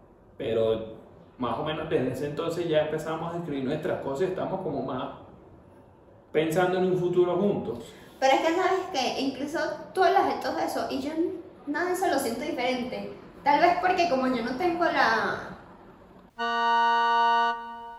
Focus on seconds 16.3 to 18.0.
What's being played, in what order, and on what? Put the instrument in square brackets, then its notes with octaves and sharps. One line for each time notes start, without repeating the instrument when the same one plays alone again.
[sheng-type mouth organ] A#3 A#5 F#6